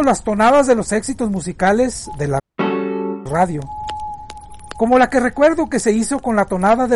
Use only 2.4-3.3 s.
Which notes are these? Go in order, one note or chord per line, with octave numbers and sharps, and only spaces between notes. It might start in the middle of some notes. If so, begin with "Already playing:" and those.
G3 C#4 F#4 A4